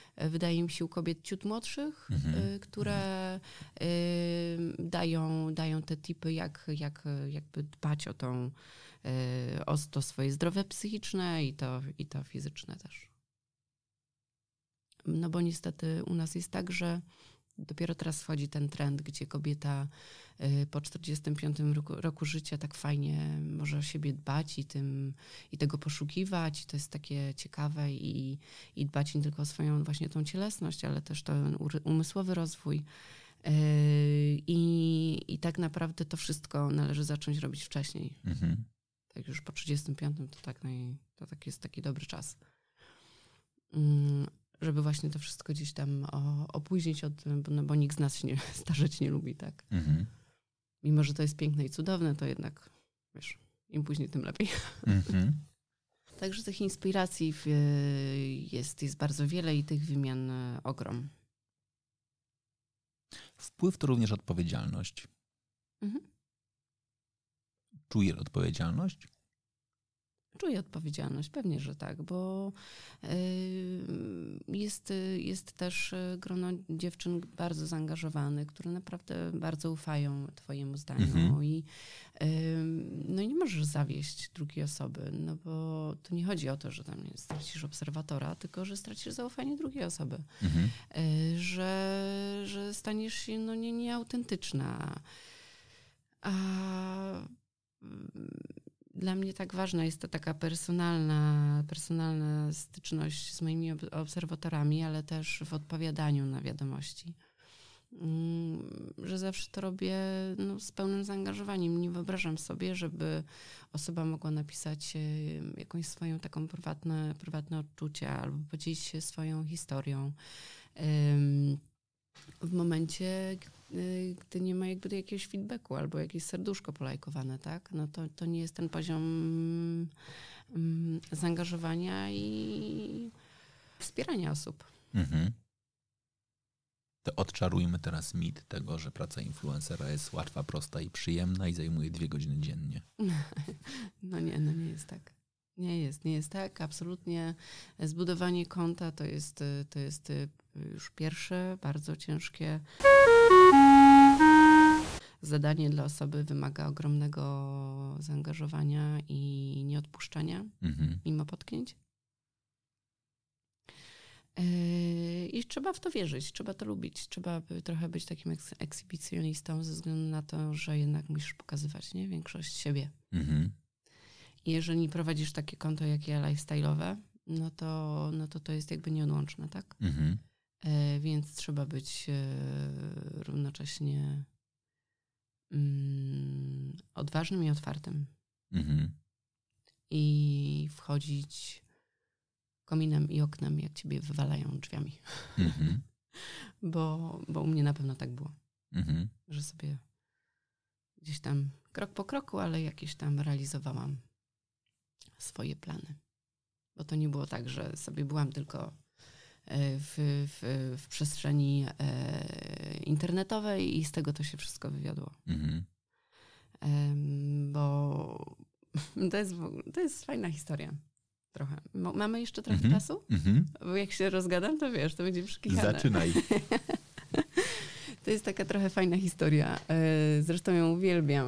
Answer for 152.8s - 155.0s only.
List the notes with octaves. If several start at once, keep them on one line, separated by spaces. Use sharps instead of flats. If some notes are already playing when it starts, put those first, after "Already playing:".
C#5
A#4
F#4
C#4
D#4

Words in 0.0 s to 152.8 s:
e, wydaje mi się, u kobiet ciut młodszych, mhm. które dają, dają te tipy, jak, jak jakby dbać o, tą, o to swoje zdrowie psychiczne i to, i to fizyczne też. No bo niestety u nas jest tak, że dopiero teraz wchodzi ten trend, gdzie kobieta y, po 45 roku, roku, życia tak fajnie może o siebie dbać i, tym, i tego poszukiwać. To jest takie ciekawe i, i dbać nie tylko o swoją właśnie tą cielesność, ale też ten umysłowy rozwój. Y, I, I tak naprawdę to wszystko należy zacząć robić wcześniej. Mhm. Tak już po 35 to tak, naj, to tak jest taki dobry czas. Żeby właśnie to wszystko gdzieś tam opóźnić, od, no bo nikt z nas się nie, starzeć nie lubi, tak. Mhm. Mimo, że to jest piękne i cudowne, to jednak, wiesz, im później, tym lepiej. Mhm. Także tych inspiracji jest, jest bardzo wiele i tych wymian e, ogrom. Wpływ to również odpowiedzialność. Mhm. Czujesz odpowiedzialność? Czuję odpowiedzialność, pewnie, że tak, bo y, jest, jest też grono dziewczyn bardzo zaangażowanych, które naprawdę bardzo ufają Twojemu zdaniu mhm. i y, no nie możesz zawieść drugiej osoby, no bo tu nie chodzi o to, że tam stracisz obserwatora, tylko że stracisz zaufanie drugiej osoby, mhm. Y, że, że staniesz się no, nie, nieautentyczna. A dla mnie tak ważna jest to taka personalna, personalna styczność z moimi obserwatorami, ale też w odpowiadaniu na wiadomości. Mm, że zawsze to robię no, z pełnym zaangażowaniem. Nie wyobrażam sobie, żeby osoba mogła napisać e, jakąś swoją taką prywatne, prywatne odczucia albo podzielić się swoją historią w momencie, y, gdy nie ma jakby jakiegoś feedbacku albo jakieś serduszko polajkowane, tak? No to, to nie jest ten poziom um, zaangażowania i wspierania osób. Mhm. To odczarujmy teraz mit tego, że praca influencera jest łatwa, prosta i przyjemna i zajmuje dwie godziny dziennie. No nie, no nie jest tak. Nie jest, nie jest tak. Absolutnie zbudowanie konta to jest, to jest już pierwsze, bardzo ciężkie